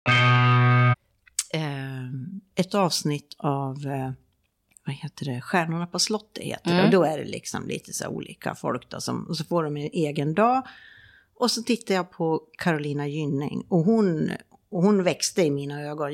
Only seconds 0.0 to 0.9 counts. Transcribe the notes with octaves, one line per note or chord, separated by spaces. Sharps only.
B2 D#6 G6 C#7 G7